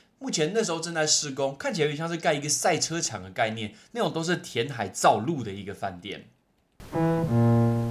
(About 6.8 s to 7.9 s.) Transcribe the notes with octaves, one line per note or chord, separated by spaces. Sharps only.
E3
A#2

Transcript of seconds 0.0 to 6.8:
目前那时候正在施工，看起来有点像是盖一个赛车场的概念，那种都是填海造陆的一个饭店。